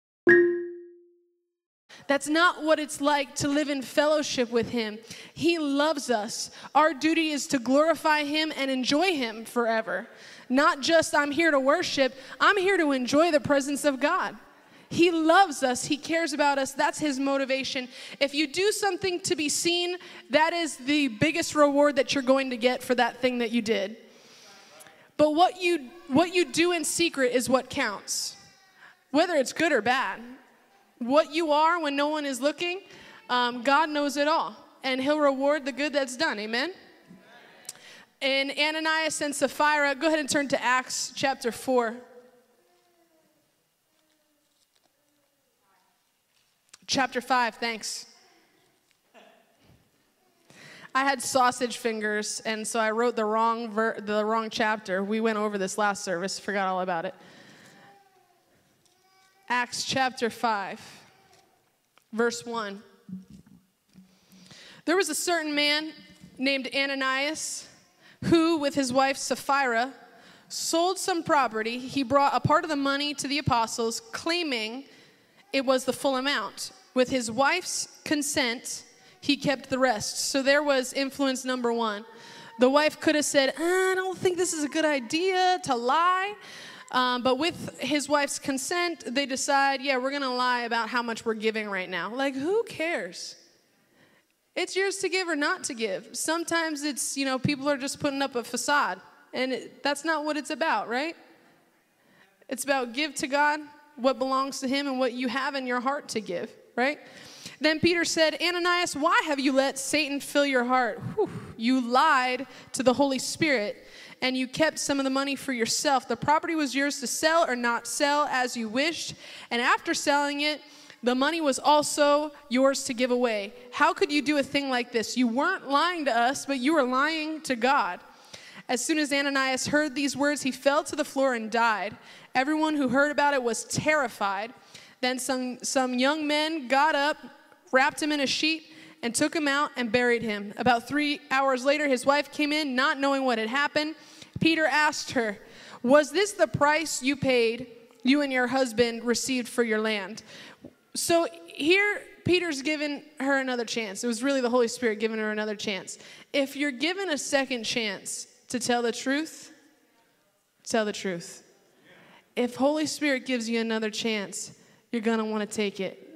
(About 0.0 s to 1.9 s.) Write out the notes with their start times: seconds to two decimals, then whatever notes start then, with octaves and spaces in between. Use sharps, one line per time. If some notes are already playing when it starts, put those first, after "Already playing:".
0.27 F4 G#6 A#6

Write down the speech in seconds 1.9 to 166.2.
That's not what it's like to live in fellowship with Him. He loves us. Our duty is to glorify Him and enjoy Him forever. Not just, I'm here to worship, I'm here to enjoy the presence of God. He loves us. He cares about us. That's his motivation. If you do something to be seen, that is the biggest reward that you're going to get for that thing that you did. But what you what you do in secret is what counts. Whether it's good or bad. What you are when no one is looking, um, God knows it all. And he'll reward the good that's done. Amen? in Ananias and Sapphira, go ahead and turn to Acts chapter 4. Chapter 5, thanks. I had sausage fingers, and so I wrote the wrong, ver- the wrong chapter. We went over this last service, forgot all about it. Acts chapter 5, verse 1. There was a certain man named Ananias who, with his wife Sapphira, sold some property. He brought a part of the money to the apostles, claiming it was the full amount. With his wife's consent, he kept the rest. So there was influence number one. The wife could have said, I don't think this is a good idea to lie. Um, but with his wife's consent, they decide, yeah, we're going to lie about how much we're giving right now. Like, who cares? It's yours to give or not to give. Sometimes it's, you know, people are just putting up a facade, and it, that's not what it's about, right? It's about give to God what belongs to Him and what you have in your heart to give, right? Then Peter said, Ananias, why have you let Satan fill your heart? Whew. You lied to the Holy Spirit and you kept some of the money for yourself. The property was yours to sell or not sell as you wished. And after selling it, the money was also yours to give away. How could you do a thing like this? You weren't lying to us, but you were lying to God. As soon as Ananias heard these words, he fell to the floor and died. Everyone who heard about it was terrified. Then some, some young men got up, wrapped him in a sheet, and took him out and buried him. About three hours later, his wife came in, not knowing what had happened. Peter asked her, Was this the price you paid, you and your husband received for your land? So here, Peter's given her another chance. It was really the Holy Spirit giving her another chance. If you're given a second chance to tell the truth, tell the truth. If Holy Spirit gives you another chance, you're going to want to take it.